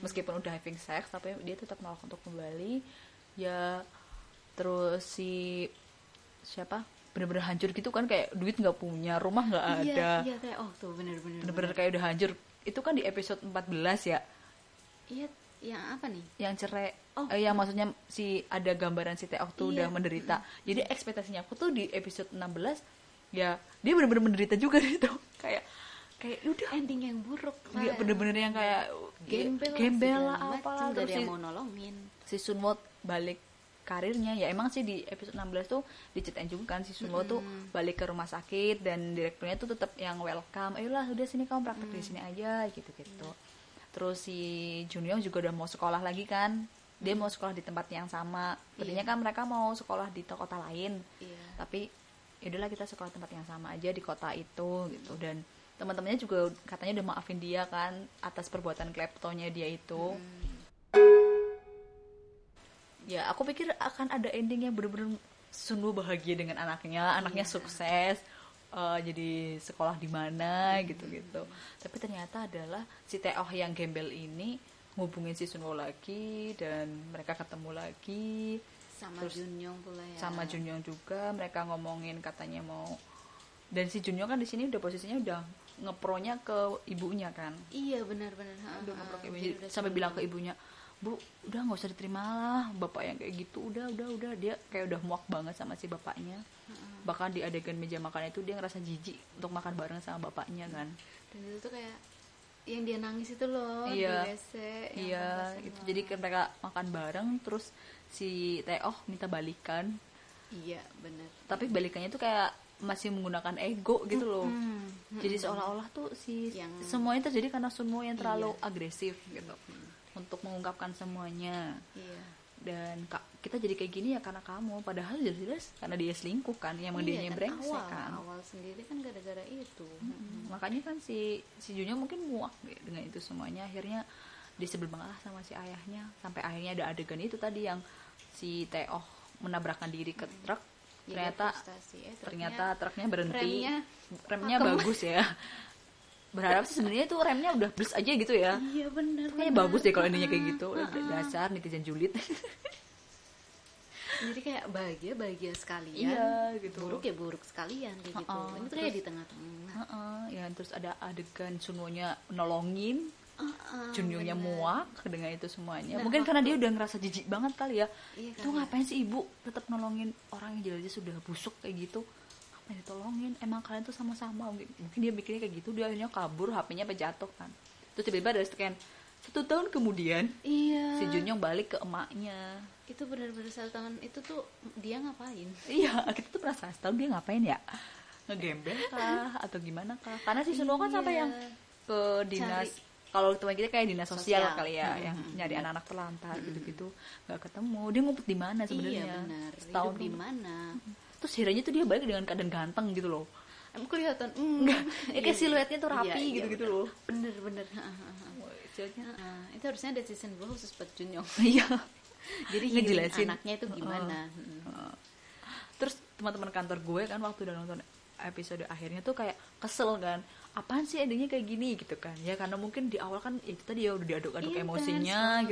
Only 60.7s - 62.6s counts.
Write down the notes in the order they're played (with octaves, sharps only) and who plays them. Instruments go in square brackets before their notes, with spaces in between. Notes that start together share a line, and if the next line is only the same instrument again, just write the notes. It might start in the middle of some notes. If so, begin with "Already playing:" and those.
[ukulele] G#4 B4 F#5